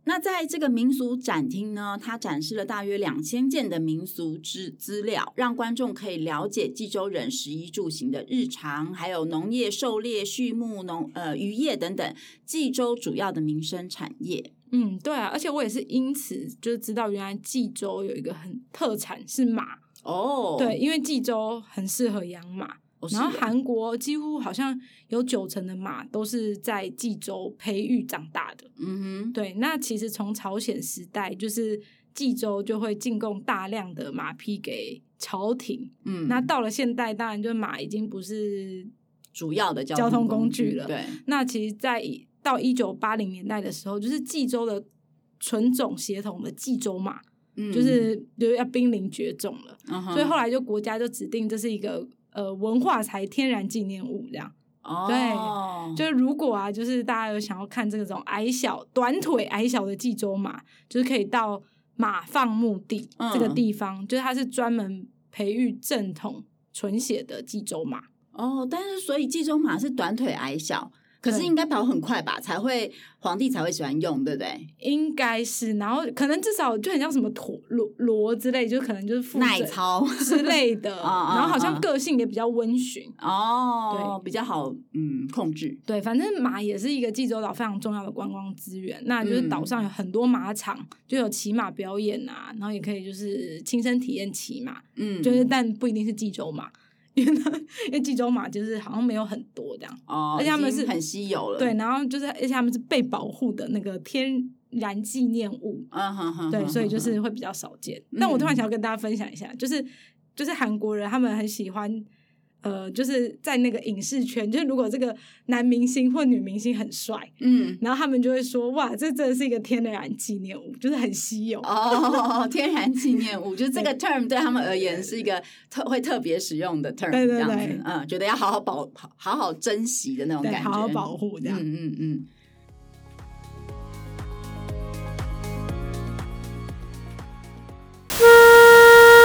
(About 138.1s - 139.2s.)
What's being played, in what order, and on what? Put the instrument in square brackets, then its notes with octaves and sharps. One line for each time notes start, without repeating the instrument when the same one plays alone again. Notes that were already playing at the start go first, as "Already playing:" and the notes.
[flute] A#4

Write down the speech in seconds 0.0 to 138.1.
那在这个民俗展厅呢，它展示了大约两千件的民俗资资料，让观众可以了解济州人食衣住行的日常，还有农业、狩猎、畜牧、农呃渔业等等济州主要的民生产业。嗯，对啊，而且我也是因此就知道，原来济州有一个很特产是马哦，对，因为济州很适合养马。然后韩国几乎好像有九成的马都是在济州培育长大的。嗯哼，对。那其实从朝鲜时代，就是济州就会进贡大量的马匹给朝廷。嗯，那到了现代，当然就马已经不是主要的交通工具了。对。那其实，在到一九八零年代的时候，就是济州的纯种血统的济州马，嗯，就是就要濒临绝种了。所以后来就国家就指定这是一个。呃，文化财天然纪念物这样，哦，对，就是如果啊，就是大家有想要看这种矮小、短腿、矮小的济州马，就是可以到马放墓地这个地方，嗯、就是它是专门培育正统纯血的济州马。哦，但是所以济州马是短腿矮小。可是应该跑很快吧，才会皇帝才会喜欢用，对不对？应该是，然后可能至少就很像什么驼骡骡之类，就可能就是耐操。之类的， 然后好像个性也比较温驯。哦，对，比较好嗯控制。对，反正马也是一个济州岛非常重要的观光资源，那就是岛上有很多马场，就有骑马表演啊，然后也可以就是亲身体验骑马，嗯，就是但不一定是济州马。因为因为济州马就是好像没有很多这样，哦，而且他们是很稀有了，对，然后就是而且他们是被保护的那个天然纪念物，嗯哼哼，对，所以就是会比较少见。嗯、但我突然想要跟大家分享一下，就是就是韩国人他们很喜欢。呃，就是在那个影视圈，就是如果这个男明星或女明星很帅，嗯，然后他们就会说，哇，这真的是一个天然纪念物，就是很稀有。哦， 天然纪念物，就是这个 term 对他们而言是一个特会特别使用的 term，对对对，这样子，嗯，觉得要好好保好好好珍惜的那种感觉，好好保护这样，嗯嗯嗯。